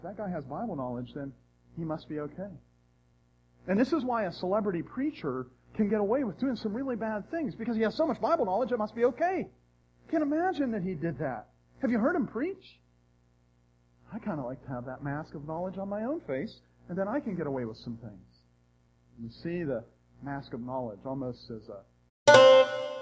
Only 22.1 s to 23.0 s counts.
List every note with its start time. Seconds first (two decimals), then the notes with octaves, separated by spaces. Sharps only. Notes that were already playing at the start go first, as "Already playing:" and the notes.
22.28 D4
22.34 C4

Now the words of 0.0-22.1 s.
that guy has Bible knowledge, then he must be okay. And this is why a celebrity preacher can get away with doing some really bad things because he has so much Bible knowledge, it must be okay. Can't imagine that he did that. Have you heard him preach? I kind of like to have that mask of knowledge on my own face, and then I can get away with some things. You see the mask of knowledge almost as a